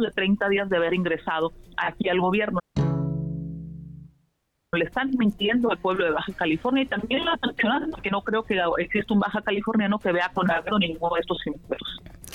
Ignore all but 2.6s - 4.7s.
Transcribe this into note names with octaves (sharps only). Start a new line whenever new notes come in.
C#2 C#3 E3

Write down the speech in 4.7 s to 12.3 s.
Le están mintiendo al pueblo de Baja California y también lo sancionan porque no creo que exista un Baja Californiano que vea con agrado ninguno de estos impuestos.